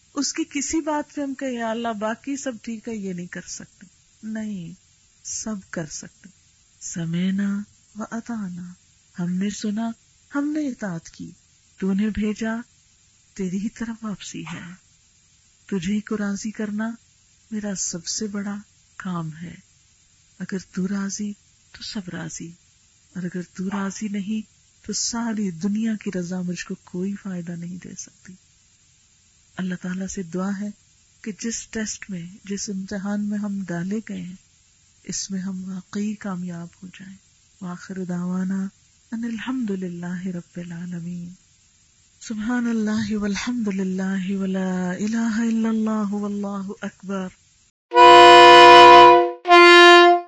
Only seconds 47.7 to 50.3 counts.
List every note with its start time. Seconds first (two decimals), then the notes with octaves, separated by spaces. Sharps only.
47.94 F4 B4
49.48 F4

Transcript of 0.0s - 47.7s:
اس کی کسی بات پہ ہم کہ اللہ باقی سب ٹھیک ہے، یہ نہیں کر سکتے۔ نہیں، سب کر سکتے۔ سمینا و اتانا ہم نے سنا، ہم نے اطاعت کی۔ تو نے بھیجا، تیری ہی طرف واپسی ہے۔ تجھے ہی کو راضی کرنا میرا سب سے بڑا کام ہے۔ اگر تو راضی، تو سب راضی۔ اور اگر تو راضی نہیں، تو ساری دنیا کی رضا مجھ کو کوئی فائدہ نہیں دے سکتی۔ اللہ تعالیٰ سے دعا ہے کہ جس ٹیسٹ میں، جس امتحان میں ہم ڈالے گئے ہیں، اس میں ہم واقعی کامیاب ہو جائیں۔ واخر دعوانا ان الحمد للہ رب العالمین۔ سبحان اللہ والحمد للہ ولا الہ الا اللہ واللہ اکبر